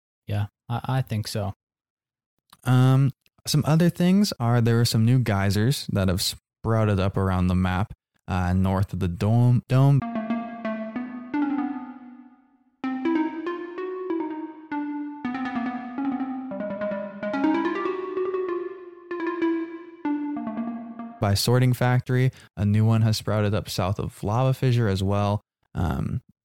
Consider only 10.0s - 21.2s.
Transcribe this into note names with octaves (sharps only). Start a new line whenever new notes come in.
A#3
A3
A#3
A3
B3
D4
C#4
C4
B3
C4
E4
D#4
F4
F#4
E4
D#4
D#4
D4
B3
C4
B3
A#3
B3
C#4
C4
B3
C4
G3
G#3
G3
G#3
G3
G#3
C#4
D#4
E4
F4
G4
F#4
F#4
G4
F#4
F4
F4
E4
F4
E4
D4
A#3
A3
A#3
A#3
A#3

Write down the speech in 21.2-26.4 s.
by Sorting Factory, a new one has sprouted up south of Lava Fissure as well. Um,